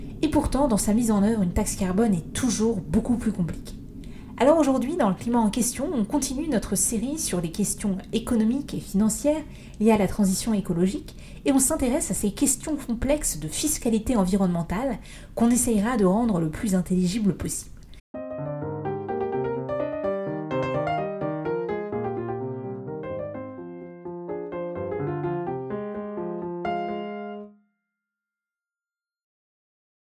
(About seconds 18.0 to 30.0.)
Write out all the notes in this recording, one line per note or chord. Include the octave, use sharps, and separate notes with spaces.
C4 D#5
D#5
D3
D5
G#2 A#4
G#3 G4
A#3 G4
G4
C3 G4
A#4
C3
D5
D4 D#5
D#5
G3 D5
D#3
C3 C5
C5
D#3 D5
F5
G3 D#5
D#3 D5
F3 A#4
G#3 G#4
A#2 G#4
G4
A#2 F4
G4
C3
G3
D#3 A#4
C5
G#2
D5
C4 C5
F3
F3
F3
D4 G#4
F3 C5
G2 C5
G#4
D3
F4
F3 F4
C3 G4
G#3
G#3
F3
F3
G#3 F5
G#3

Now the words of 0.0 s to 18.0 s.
Et pourtant, dans sa mise en œuvre, une taxe carbone est toujours beaucoup plus compliquée. Alors aujourd'hui, dans le climat en question, on continue notre série sur les questions économiques et financières liées à la transition écologique et on s'intéresse à ces questions complexes de fiscalité environnementale qu'on essayera de rendre le plus intelligible possible.